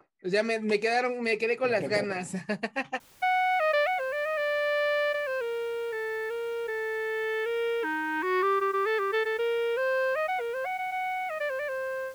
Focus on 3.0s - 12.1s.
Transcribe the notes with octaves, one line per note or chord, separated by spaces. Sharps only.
F#5
D#5
D5
F#5
C5
D5
D#5
D5
D5
C5
A#4
A4
A#4
A4
A#4
D#4
F#4
G4
G4
G4
A4
G4
A4
A4
A#4
C5
D#5
F#5
A#4
C5
F#5
F#5
F#5
D#5
D5
C5
D5
C5